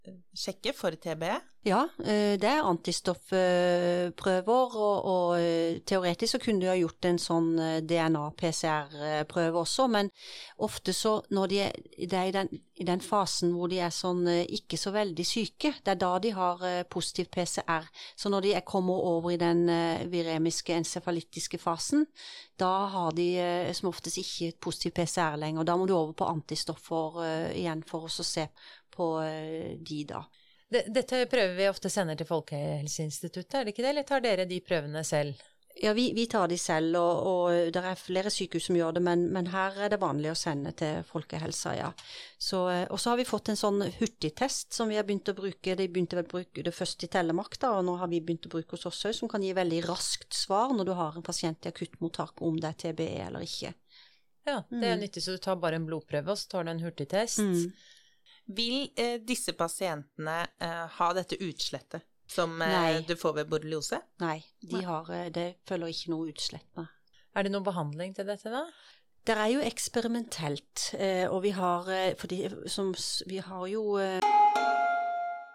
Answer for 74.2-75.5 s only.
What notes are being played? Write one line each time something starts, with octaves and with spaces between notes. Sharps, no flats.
G#4
F5